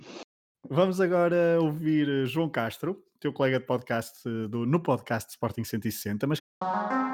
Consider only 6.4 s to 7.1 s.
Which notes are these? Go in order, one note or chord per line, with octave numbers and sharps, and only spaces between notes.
F#3
G#3
C4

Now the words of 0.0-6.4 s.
Vamos agora ouvir João Castro, teu colega de podcast do, no podcast Sporting 160, mas